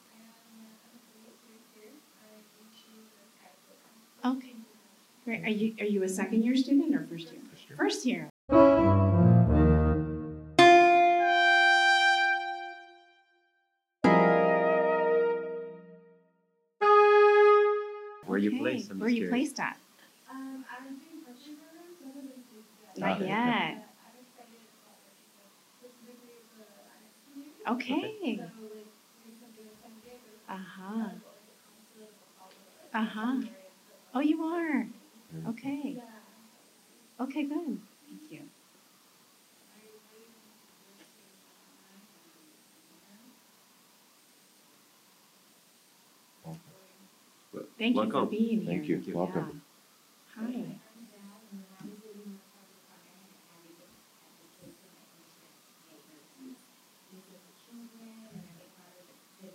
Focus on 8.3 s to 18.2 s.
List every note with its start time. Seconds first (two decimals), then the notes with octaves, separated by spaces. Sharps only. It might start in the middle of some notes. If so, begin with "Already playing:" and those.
8.51 C#4 E4
8.83 G2
9.14 A#2 F3
9.47 D#2 D#3
10.59 F4
11.22 G5
14.04 F3 G3 C4 E4 G#4 A#4 D#5 F5
16.82 G#4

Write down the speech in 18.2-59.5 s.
Where you okay. placed? I'm Where you curious. placed at? Um, I'm doing virtual programs, so haven't been to Not yet. yet. But I'm excited about virtual. Specifically the IS community. Okay. So like recently in San Diego. Like, the council of all the Uh-huh. Oh, you are. Okay. Okay, good. Thank you. Thank you for Welcome. being here. Thank you. Yeah. Welcome. Hi.